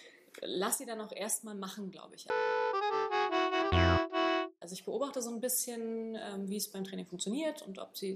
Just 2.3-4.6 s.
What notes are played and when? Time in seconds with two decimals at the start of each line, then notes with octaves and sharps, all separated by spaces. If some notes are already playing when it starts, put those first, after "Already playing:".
Already playing: A4 B4
2.73 G4
2.81 G#4
2.90 G4 A4
3.10 F#4 G#4
3.31 E4 F#4
3.51 E4 F#4
3.63 G4
3.72 F2 E4 F#4
4.13 E4 F#4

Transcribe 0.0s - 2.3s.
lass sie dann auch erstmal machen, glaube ich.